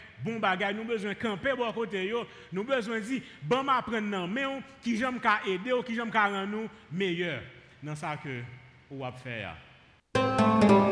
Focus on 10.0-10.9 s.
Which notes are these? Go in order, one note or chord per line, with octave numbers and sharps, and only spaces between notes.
C4
A3
G#3
G3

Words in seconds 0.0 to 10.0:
bon bagage, nous besoin camper bon côté yo, nous besoin dire bon m'apprendre non mais qui j'aime ka aider ou qui j'aime ka rendre nous meilleur dans ça que ou a faire.